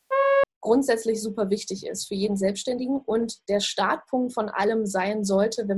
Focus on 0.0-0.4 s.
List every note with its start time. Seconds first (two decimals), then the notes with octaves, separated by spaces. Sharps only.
0.12 C#5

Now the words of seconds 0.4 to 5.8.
grundsätzlich super wichtig ist für jeden Selbstständigen und der Startpunkt von allem sein sollte, wenn